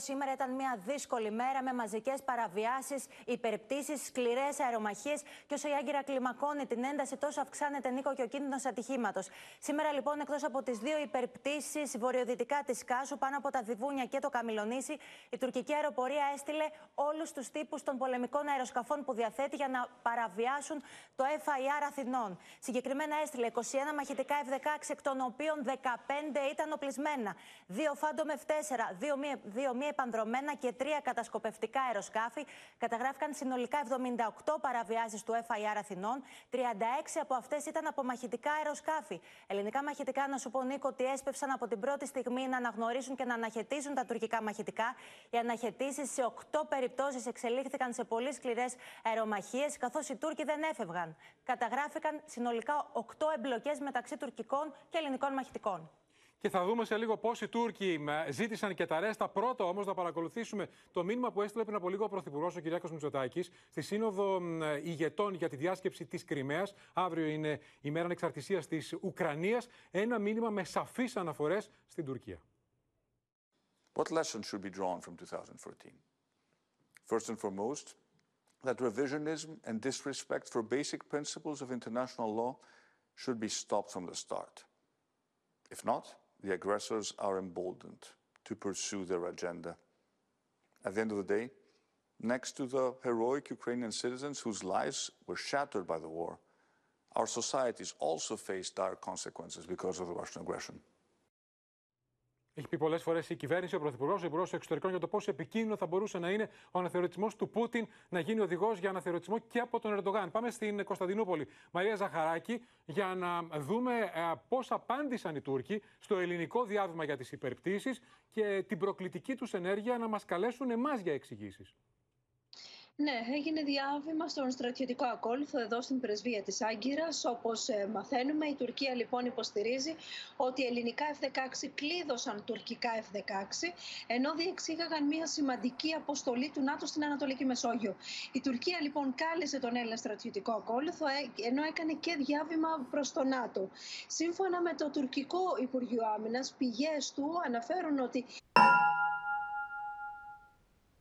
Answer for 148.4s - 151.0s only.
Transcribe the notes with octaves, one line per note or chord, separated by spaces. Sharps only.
G#5 B5 F6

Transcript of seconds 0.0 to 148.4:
Σήμερα ήταν μια δύσκολη μέρα με μαζικές παραβιάσεις, υπερπτήσεις, σκληρές αερομαχίες. Και όσο η Άγκυρα κλιμακώνει την ένταση, τόσο αυξάνεται, Νίκο, και ο κίνδυνος ατυχήματος. Σήμερα, λοιπόν, εκτός από τις δύο υπερπτήσεις βορειοδυτικά της Κάσου, πάνω από τα Διβούνια και το Καμιλονίσι, η τουρκική αεροπορία έστειλε όλους τους τύπους των πολεμικών αεροσκαφών που διαθέτει για να παραβιάσουν το FIR Αθηνών. Συγκεκριμένα έστειλε 21 μαχητικά F-16, εκ των οποίων 15 ήταν οπλισμένα δύο Phantom F4, δύο μη, δύο μη επανδρομένα και τρία κατασκοπευτικά αεροσκάφη. Καταγράφηκαν συνολικά 78 παραβιάσεις του FIR Αθηνών. 36 από αυτές ήταν από μαχητικά αεροσκάφη. Ελληνικά μαχητικά, να σου πω, Νίκο, ότι έσπευσαν από την πρώτη στιγμή να αναγνωρίσουν και να αναχαιτήσουν τα τουρκικά μαχητικά. Οι αναχαιτήσεις σε 8 περιπτώσεις εξελίχθηκαν σε πολύ σκληρές αερομαχίες, καθώς οι Τούρκοι δεν έφευγαν. Καταγράφηκαν συνολικά 8 εμπλοκές μεταξύ τουρκικών και ελληνικών μαχητικών. Και θα δούμε σε λίγο πώ οι Τούρκοι ζήτησαν και τα ρέστα. Πρώτα όμως να παρακολουθήσουμε το μήνυμα που έστειλε πριν από λίγο ο Πρωθυπουργός, ο Κυριάκο Μητσοτάκης, στη Σύνοδο Ηγετών για τη διάσκεψη της Κρυμαίας. Αύριο είναι η μέρα ανεξαρτησίας της Ουκρανίας. Ένα μήνυμα με σαφείς αναφορές στην Τουρκία. What lessons should be drawn from 2014? First and foremost, that revisionism and disrespect for basic principles of international law should be stopped from the start. If not, the aggressors are emboldened to pursue their agenda. At the end of the day, next to the heroic Ukrainian citizens whose lives were shattered by the war, our societies also face dire consequences because of the Russian aggression. Έχει πει πολλές φορές η κυβέρνηση, ο Πρωθυπουργός, ο Υπουργός Εξωτερικών για το πόσο επικίνδυνο θα μπορούσε να είναι ο αναθεωρητισμός του Πούτιν να γίνει οδηγός για αναθεωρητισμό και από τον Ερντογάν. Πάμε στην Κωνσταντινούπολη. Μαρία Ζαχαράκη, για να δούμε πώς απάντησαν οι Τούρκοι στο ελληνικό διάβημα για τις υπερπτήσεις και την προκλητική τους ενέργεια να μας καλέσουν εμάς για εξηγήσεις. Ναι, έγινε διάβημα στον στρατιωτικό ακόλουθο εδώ στην πρεσβεία της Άγκυρας. Όπως ε, μαθαίνουμε, η Τουρκία λοιπόν υποστηρίζει ότι ελληνικά F-16 κλείδωσαν τουρκικά F-16, ενώ διεξήγαγαν μια σημαντική αποστολή του ΝΑΤΟ στην Ανατολική Μεσόγειο. Η Τουρκία λοιπόν κάλεσε τον Έλληνα στρατιωτικό ακόλουθο, ε, ενώ έκανε και διάβημα προς το ΝΑΤΟ. Σύμφωνα με το τουρκικό Υπουργείο Άμυνας, πηγές του αναφέρουν ότι